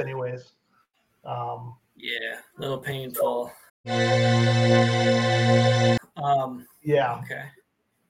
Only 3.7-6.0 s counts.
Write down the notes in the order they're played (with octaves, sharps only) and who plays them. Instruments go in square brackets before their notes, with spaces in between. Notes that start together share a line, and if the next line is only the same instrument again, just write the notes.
[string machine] A#2 C5 F#5 A6 B6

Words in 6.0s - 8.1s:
Um, yeah, okay.